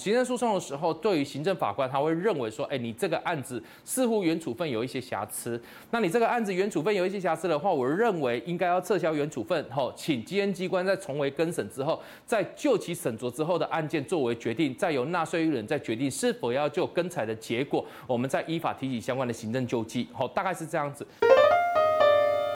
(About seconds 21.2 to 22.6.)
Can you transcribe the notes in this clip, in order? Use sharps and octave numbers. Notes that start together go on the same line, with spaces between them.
A#4
C5
D5
D#5
F5
D#5
D5